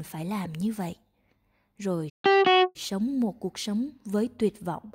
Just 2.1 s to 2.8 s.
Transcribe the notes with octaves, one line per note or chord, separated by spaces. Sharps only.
G4
F#4